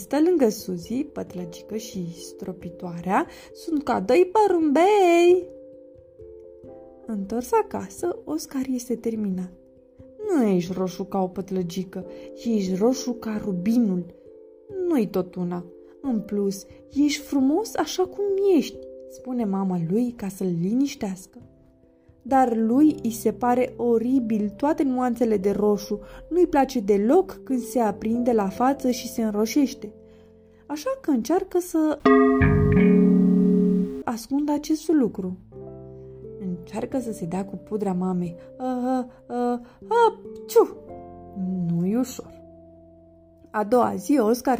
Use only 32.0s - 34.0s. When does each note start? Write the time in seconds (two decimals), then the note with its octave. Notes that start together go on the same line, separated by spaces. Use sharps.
32.05 C4 G#4
32.41 G1 F2
32.76 F#3 A3